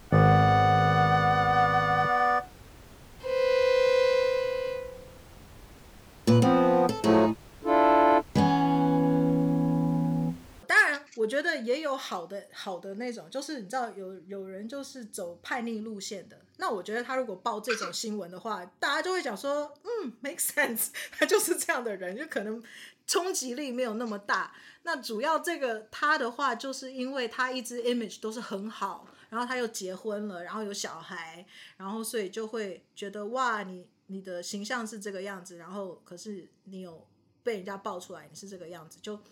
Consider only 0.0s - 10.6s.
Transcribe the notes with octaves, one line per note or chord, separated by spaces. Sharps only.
G#1 B3 D5 F#5
B4 C5
A#2 B4
F3 B3 C4
A4
A2 F3 F#3 A3 D#4 G#4
D4 E4 F4 A4
E3 B3 C#4